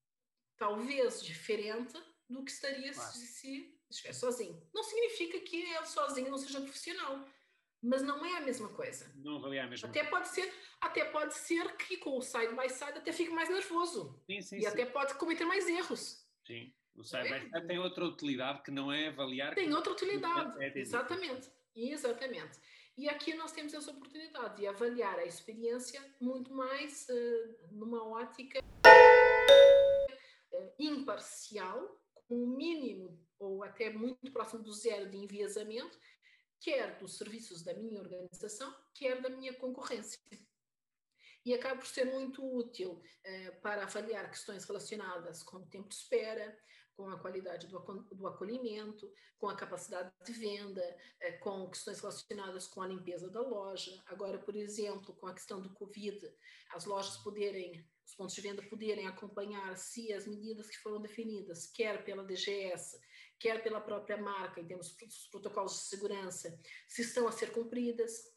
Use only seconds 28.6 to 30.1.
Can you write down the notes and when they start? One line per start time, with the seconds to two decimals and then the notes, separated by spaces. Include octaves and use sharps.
28.85 A4 B4 C5 E5 A5 A#5
29.48 C#5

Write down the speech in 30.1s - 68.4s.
uh, imparcial, com o um mínimo ou até muito próximo do zero de enviesamento, quer dos serviços da minha organização, quer da minha concorrência. E acaba por ser muito útil eh, para avaliar questões relacionadas com o tempo de espera, com a qualidade do, acolhimento, com a capacidade de venda, eh, com questões relacionadas com a limpeza da loja. Agora, por exemplo, com a questão do Covid, as lojas poderem os pontos de venda poderem acompanhar se as medidas que foram definidas, quer pela DGS, quer pela própria marca, em termos dos protocolos de segurança, se estão a ser cumpridas,